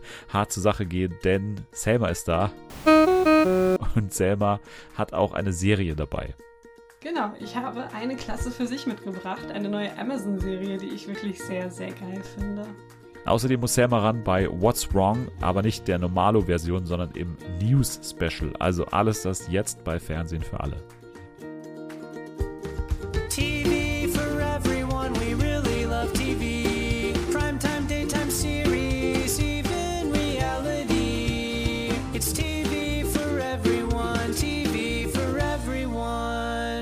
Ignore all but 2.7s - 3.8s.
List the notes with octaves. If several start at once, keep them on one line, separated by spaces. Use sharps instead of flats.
D#4
F#4
D#4
F#3